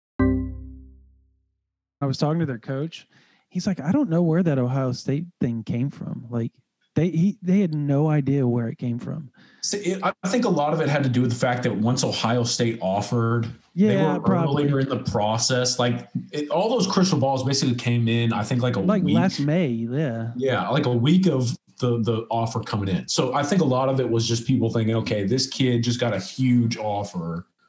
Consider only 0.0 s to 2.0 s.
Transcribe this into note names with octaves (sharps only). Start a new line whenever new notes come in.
C2 G2 C4 B6